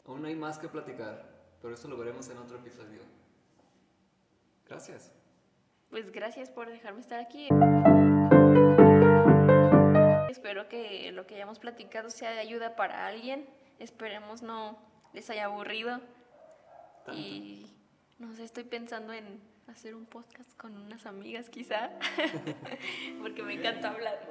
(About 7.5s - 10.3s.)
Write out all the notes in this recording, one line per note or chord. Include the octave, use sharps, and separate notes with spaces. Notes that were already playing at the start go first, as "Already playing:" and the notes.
Already playing: G2 D3
F5
G2 D3 E5
G2 D3 C5
B4
G2 D3 A4
A#4
G2 D3
C5
G2 D3 D5
D#5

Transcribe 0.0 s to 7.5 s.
Aún hay más que platicar. Pero eso lo veremos en otro episodio. Gracias. Pues gracias por dejarme estar aquí.